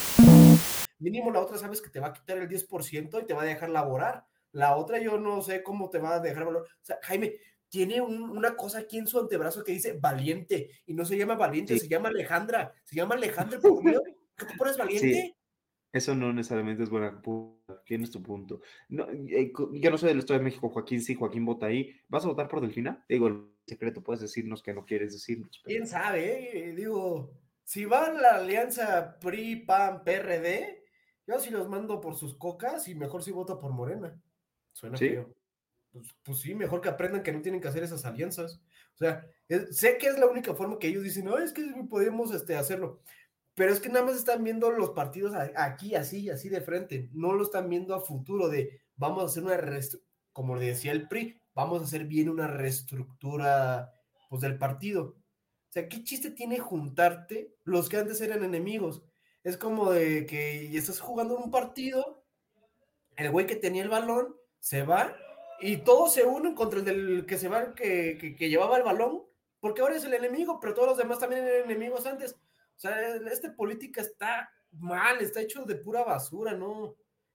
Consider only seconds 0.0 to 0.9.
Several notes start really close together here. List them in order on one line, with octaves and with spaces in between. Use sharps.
A#3 D#3 E3 D4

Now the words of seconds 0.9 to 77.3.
Mínimo la otra sabes que te va a quitar el 10% y te va a dejar laborar. La otra yo no sé cómo te va a dejar valor. O sea, Jaime, tiene una cosa aquí en su antebrazo que dice valiente y no se llama valiente, se llama Alejandra. Se llama Alejandra, ¿qué te pones valiente? Eso no necesariamente es buena. Tienes tu punto. No, eh, yo no soy del Estado de México, Joaquín sí, Joaquín vota ahí. ¿Vas a votar por Delfina? Digo, el secreto puedes decirnos que no quieres decirnos. ¿Quién sabe? Eh? Digo, si va la alianza PRI, PAN, PRD, yo sí los mando por sus cocas y mejor si voto por Morena. Suena feo. Pues, pues, sí, mejor que aprendan que no tienen que hacer esas alianzas. O sea, sé que es la única forma que ellos dicen, no, es que podemos este, hacerlo pero es que nada más están viendo los partidos aquí, así, así de frente, no lo están viendo a futuro de vamos a hacer una, como decía el PRI, vamos a hacer bien una reestructura pues, del partido. O sea, ¿qué chiste tiene juntarte los que antes eran enemigos? Es como de que estás jugando un partido, el güey que tenía el balón se va y todos se unen contra el del que llevaba el balón, porque ahora es el enemigo, pero todos los demás también eran enemigos antes. O sea, esta política está mal, está hecho de pura basura, ¿no?